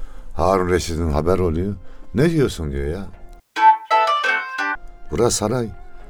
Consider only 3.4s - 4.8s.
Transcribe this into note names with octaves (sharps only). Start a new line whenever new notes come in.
A3 E4 A4
B3 E4 A4 E5
D5
A3 C4 F#4 C5
D4 G4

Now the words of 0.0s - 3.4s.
Harun Reşit'in haber oluyor. Ne diyorsun diyor ya.